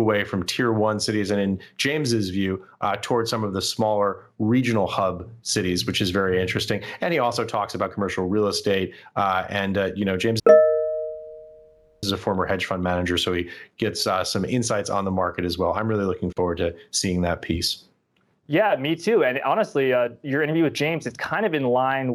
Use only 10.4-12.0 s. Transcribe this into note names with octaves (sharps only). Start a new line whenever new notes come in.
A#4 D#5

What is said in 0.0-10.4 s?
away from tier one cities, and in James's view, towards some of the smaller regional hub cities, which is very interesting. And he also talks about commercial real estate. Uh, and uh, you know, James